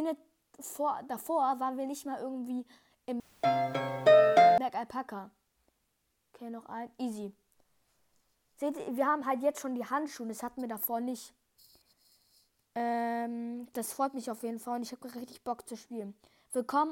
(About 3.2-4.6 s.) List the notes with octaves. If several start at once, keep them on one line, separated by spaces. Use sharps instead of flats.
C3 F5
C3 C#5
A3 D#5
F3 F5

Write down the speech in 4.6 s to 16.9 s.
Berg Alpaka. Okay, noch ein. Easy. Seht ihr, wir haben halt jetzt schon die Handschuhe. Das hatten wir davor nicht. Ähm, das freut mich auf jeden Fall und ich habe richtig Bock zu spielen. Willkommen